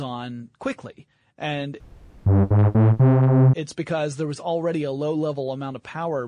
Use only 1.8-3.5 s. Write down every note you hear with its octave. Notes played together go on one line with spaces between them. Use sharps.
G2
G#2
A2
C3